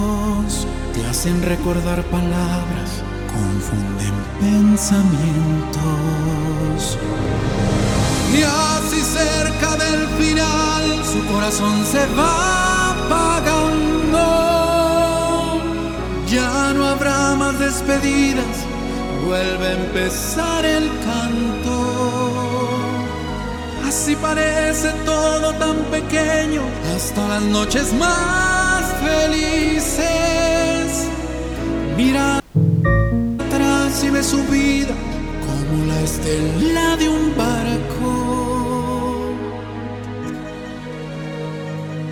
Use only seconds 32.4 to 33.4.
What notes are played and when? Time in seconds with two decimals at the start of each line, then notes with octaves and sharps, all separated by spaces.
32.54 G#2 B2 D3 E3
32.84 A1 A2 F4 C#5 D6 A#6
33.11 A#3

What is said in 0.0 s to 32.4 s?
Te hacen recordar palabras, confunden pensamientos. Y así cerca del final su corazón se va apagando. Ya no habrá más despedidas, vuelve a empezar el canto. Así parece todo tan pequeño, hasta las noches más felices. Mira